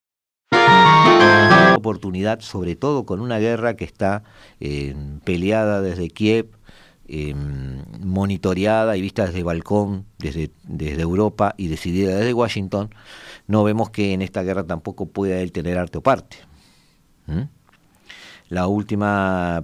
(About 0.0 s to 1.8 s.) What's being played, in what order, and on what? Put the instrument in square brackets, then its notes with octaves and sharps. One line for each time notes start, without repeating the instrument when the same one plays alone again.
[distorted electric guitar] F4 [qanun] G#4 D5 F#5 [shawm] A#4
[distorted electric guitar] C#2 F#2 [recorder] A#5
[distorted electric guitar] D#3 [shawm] C#6
[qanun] A3 D#4 F4 [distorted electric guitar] C4 G5
[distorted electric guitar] G#2 [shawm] C5 [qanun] D#5 G5 D6 [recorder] G#6
[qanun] C3 E3 G3 [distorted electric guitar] F#3 [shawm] G4